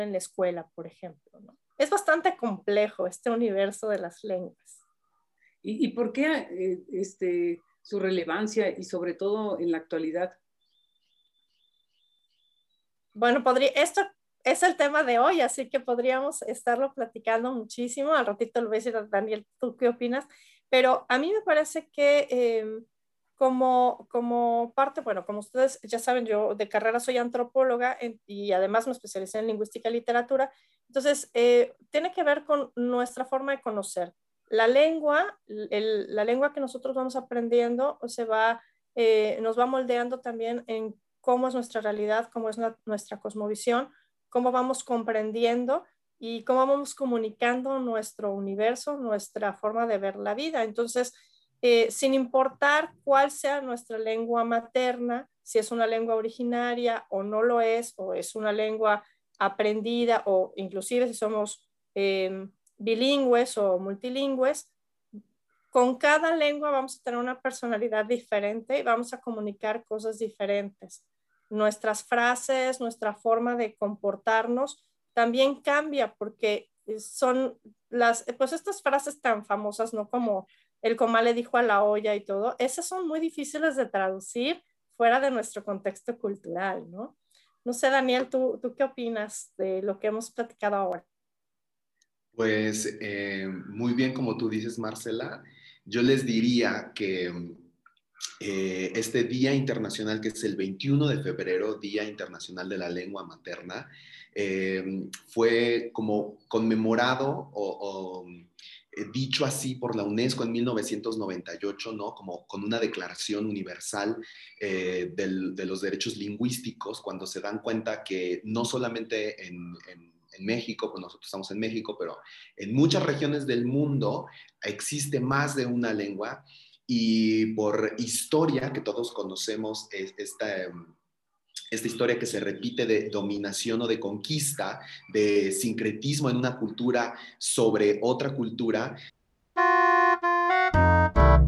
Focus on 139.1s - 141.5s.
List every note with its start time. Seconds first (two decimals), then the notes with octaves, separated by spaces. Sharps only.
139.57 F4 F#4
140.23 F4
140.49 F#4 F5 F#5
140.74 F2 D#4
141.16 C2 D#3 G3 A3 E4